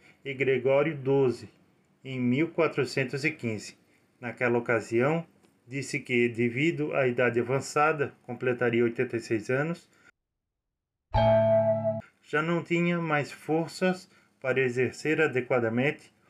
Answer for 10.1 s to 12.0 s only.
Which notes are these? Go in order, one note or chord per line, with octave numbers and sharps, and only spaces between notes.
A2 D3 D5 E5 G#5 A5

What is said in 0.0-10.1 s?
e Gregório XII, em 1415. Naquela ocasião, disse que, devido à idade avançada, completaria 86 anos,